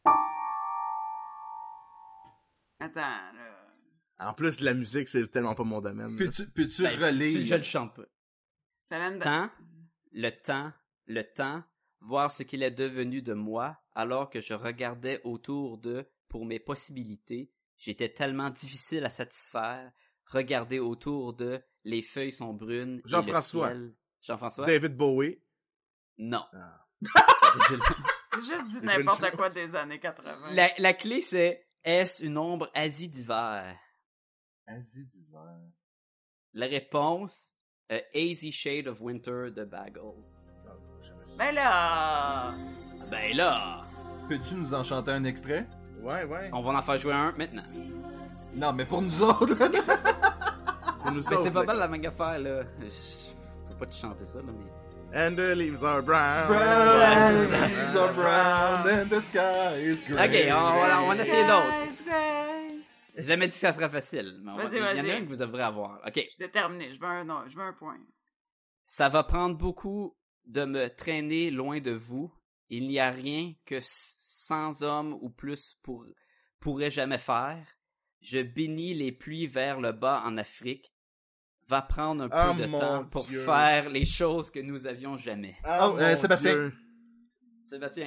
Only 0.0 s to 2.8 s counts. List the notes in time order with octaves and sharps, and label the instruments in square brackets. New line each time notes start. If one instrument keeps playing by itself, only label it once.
[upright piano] G5 A5 A#5 C#6 D6